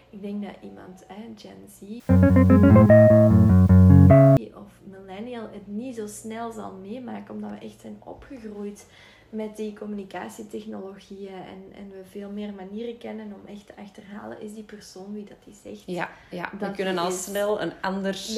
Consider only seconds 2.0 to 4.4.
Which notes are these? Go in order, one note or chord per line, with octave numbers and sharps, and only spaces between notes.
F#2 C4
C#4
F#2
C4
G#3 C4
C#4
A2
C5
A2 D#5
A2
F#2
F#2
F#2
C#3
C#3 E5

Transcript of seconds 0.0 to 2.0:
Ik denk dat iemand, hè, Gen Z